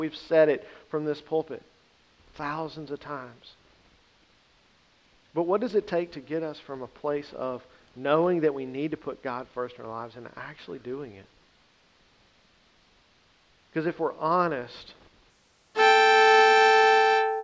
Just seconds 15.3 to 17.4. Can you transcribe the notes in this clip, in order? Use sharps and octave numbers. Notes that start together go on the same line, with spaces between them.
A4 G5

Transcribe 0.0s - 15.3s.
We've said it from this pulpit thousands of times. But what does it take to get us from a place of knowing that we need to put God first in our lives and actually doing it? Because if we're honest,